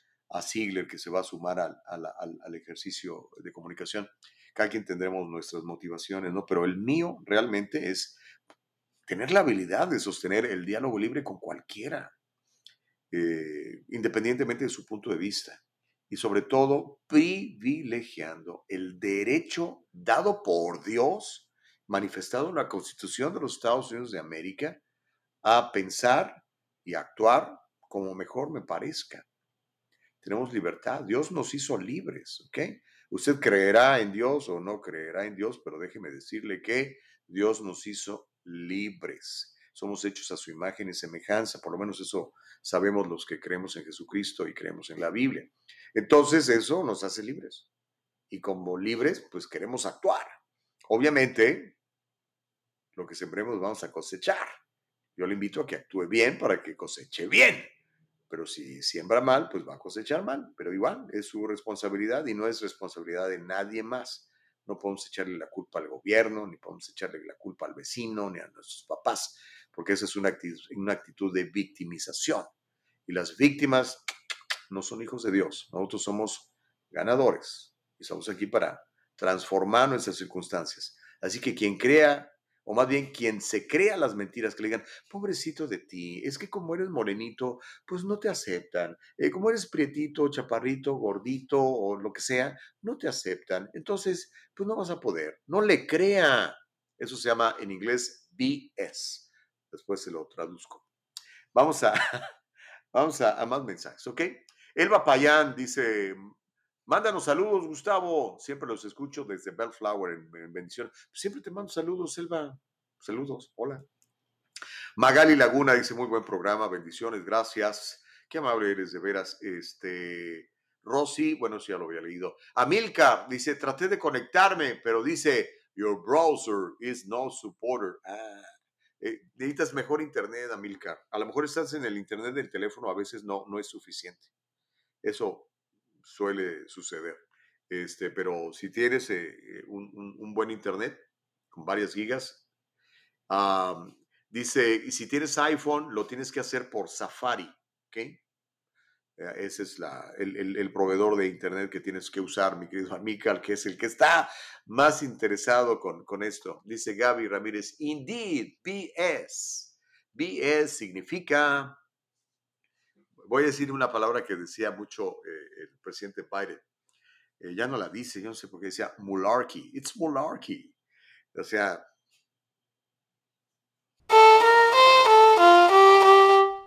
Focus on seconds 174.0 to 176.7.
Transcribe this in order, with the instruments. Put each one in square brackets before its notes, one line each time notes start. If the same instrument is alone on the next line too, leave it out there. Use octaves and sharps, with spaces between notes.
[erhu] A4
A#4
C5
A4
F4
G4
G4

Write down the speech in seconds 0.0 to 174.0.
a Ziegler, que se va a sumar al, al, al ejercicio de comunicación. Cada quien tendremos nuestras motivaciones, ¿no? Pero el mío realmente es tener la habilidad de sostener el diálogo libre con cualquiera, eh, independientemente de su punto de vista. Y sobre todo, privilegiando el derecho dado por Dios, manifestado en la Constitución de los Estados Unidos de América, a pensar y actuar como mejor me parezca. Tenemos libertad. Dios nos hizo libres, ¿ok? Usted creerá en Dios o no creerá en Dios, pero déjeme decirle que Dios nos hizo libres. Somos hechos a su imagen y semejanza, por lo menos eso sabemos los que creemos en Jesucristo y creemos en la Biblia. Entonces eso nos hace libres. Y como libres, pues queremos actuar. Obviamente, lo que sembremos vamos a cosechar. Yo le invito a que actúe bien para que coseche bien. Pero si siembra mal, pues va a cosechar mal. Pero igual es su responsabilidad y no es responsabilidad de nadie más. No podemos echarle la culpa al gobierno, ni podemos echarle la culpa al vecino, ni a nuestros papás, porque esa es una actitud, una actitud de victimización. Y las víctimas no son hijos de Dios. Nosotros somos ganadores y estamos aquí para transformar nuestras circunstancias. Así que quien crea o más bien quien se crea las mentiras que le digan, pobrecito de ti, es que como eres morenito, pues no te aceptan, eh, como eres prietito, chaparrito, gordito o lo que sea, no te aceptan, entonces, pues no vas a poder, no le crea. Eso se llama en inglés BS. Después se lo traduzco. Vamos a, vamos a, más mensajes, ¿ok? Elba Payán dice, Mándanos saludos, Gustavo. Siempre los escucho desde Bellflower en, en. Siempre te mando saludos, Selva. Saludos, hola. Magali Laguna dice, muy buen programa, bendiciones, gracias. Qué amable eres, de veras. Este, Rosy, bueno, sí, ya lo había leído. Amilcar dice, traté de conectarme, pero dice, your browser is no supporter. Ah, eh, necesitas mejor internet, Amilcar. A lo mejor estás en el internet del teléfono, a veces no, no es suficiente. Eso suele suceder. Este, pero si tienes eh, un, buen internet con varias gigas, dice, y si tienes iPhone, lo tienes que hacer por Safari, ¿ok? Eh, ese es la, el, proveedor de Internet que tienes que usar, mi querido Amical, que es el que está más interesado con, con esto. Dice Gaby Ramírez, indeed, BS. BS significa, voy a decir una palabra que decía mucho eh, el presidente Biden. Eh, ya no la dice, yo no sé por qué decía mularkey. It's mularkey. O sea,